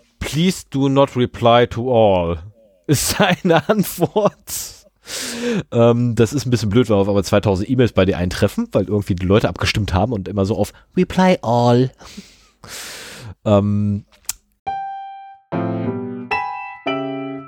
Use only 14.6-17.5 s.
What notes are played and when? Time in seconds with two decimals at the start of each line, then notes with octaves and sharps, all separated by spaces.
14.67 G5
15.52 A2 F3 C4
15.84 B2 G3
16.31 G5 G#5 B5 B6 E7
16.86 C#3 G4 E5 E6 D7 F#7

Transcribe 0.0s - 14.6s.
please do not reply to all, ist seine Antwort. ähm, das ist ein bisschen blöd, weil auf aber 2000 E-Mails bei dir eintreffen, weil irgendwie die Leute abgestimmt haben und immer so auf Reply all. ähm,